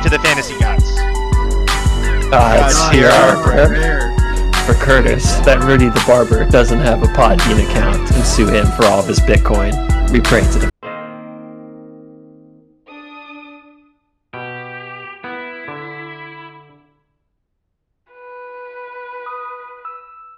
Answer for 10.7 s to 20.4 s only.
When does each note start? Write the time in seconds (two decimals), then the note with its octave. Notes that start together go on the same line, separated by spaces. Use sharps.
10.83 D#3 A#3 C4
12.86 D4 D#6
14.34 B2 G4
15.24 B3 E4
15.68 D3
18.12 B4
19.26 D#6
19.85 E6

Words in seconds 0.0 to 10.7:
to the fantasy gods. Gods, Gods, hear hear our our prayer. for Curtis that Rudy the Barber doesn't have a Podbean account and sue him for all of his Bitcoin. We pray to the